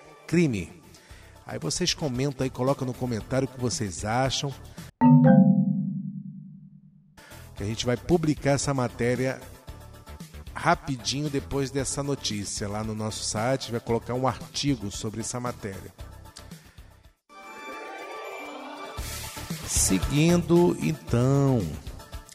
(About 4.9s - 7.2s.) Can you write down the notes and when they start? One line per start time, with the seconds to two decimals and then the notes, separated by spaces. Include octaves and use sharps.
5.01 D3 D#3 B3
5.24 F#3 G3 A3 C5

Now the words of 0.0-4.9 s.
crime. Aí vocês comentam aí, colocam no comentário o que vocês acham